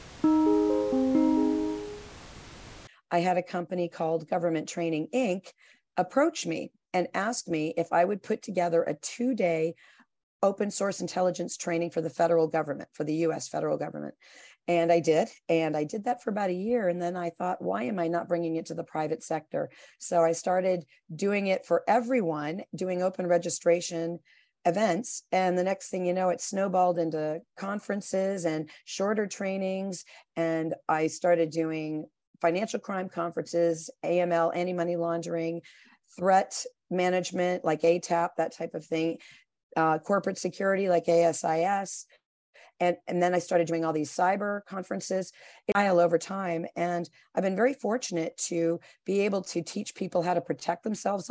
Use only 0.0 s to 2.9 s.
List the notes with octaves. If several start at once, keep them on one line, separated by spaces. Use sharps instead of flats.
D#4
G#4
C5
C4
D#4
G#4